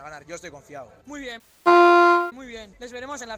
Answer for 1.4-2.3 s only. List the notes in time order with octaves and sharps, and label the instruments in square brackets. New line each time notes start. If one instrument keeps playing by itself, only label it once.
[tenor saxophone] F4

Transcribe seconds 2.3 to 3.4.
muy bien. Les veremos en la